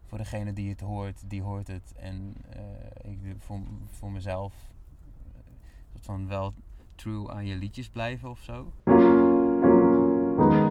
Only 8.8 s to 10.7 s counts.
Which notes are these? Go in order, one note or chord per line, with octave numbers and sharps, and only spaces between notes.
F#3 A#3 C#4 F4
F#3 A#3 C#4 F4
D#3 G#3 B3 D#4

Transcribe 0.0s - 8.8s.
voor degene die het hoort, die hoort het. En eh, ik voor, voor mezelf eh, soort van wel true aan je liedjes blijven of zo.